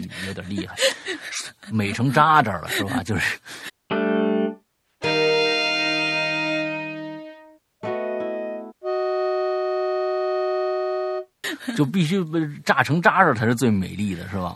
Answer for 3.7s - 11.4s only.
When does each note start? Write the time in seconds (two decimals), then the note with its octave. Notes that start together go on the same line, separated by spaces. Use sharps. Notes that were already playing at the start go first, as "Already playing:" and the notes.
3.91 G3 A3 D4
5.04 D#3 G3 D#4 A#4 F5 D#7
7.83 A3 B3 F#4 D#5
8.20 E4
8.84 F#4 D#5